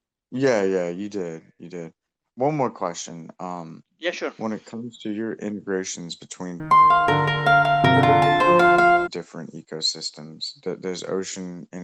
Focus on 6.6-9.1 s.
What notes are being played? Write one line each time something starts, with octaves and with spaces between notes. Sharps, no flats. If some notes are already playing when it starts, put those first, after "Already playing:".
Already playing: D#3
C6
F5
D3 A#4
A#4
F5
F5
C3 A#4
D3
F4
D3
A5
C5
F3
F5
F5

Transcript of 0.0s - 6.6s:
Yeah, yeah, you did. You did. One more question. Um, yeah sure when it comes to your integrations between